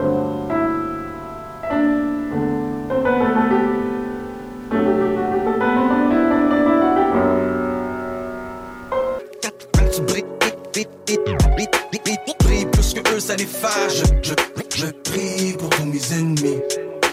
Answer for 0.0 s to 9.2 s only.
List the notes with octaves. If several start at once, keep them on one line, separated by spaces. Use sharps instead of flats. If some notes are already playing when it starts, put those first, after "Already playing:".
Already playing: G2 D3 F#3 A3 C4 C5
E4 E5
E5
D4 D5
E2 D3 A3
C4 C5
B3 B4
A3 A4
A3 A4
G4
C3 F#3 A3 D4 A4
G4
G4
F#4
G4
A3 A4
B3 B4
C4 C5
D4 D5
E4 E5
D4 D5
D4 D5
E4 E5
F#4 F#5
G4 G5
F#2 F#3 B3 D4
C5 C6